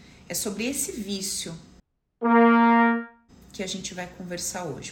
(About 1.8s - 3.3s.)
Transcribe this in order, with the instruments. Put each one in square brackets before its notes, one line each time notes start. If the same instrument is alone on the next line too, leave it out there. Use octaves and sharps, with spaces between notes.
[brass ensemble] A#3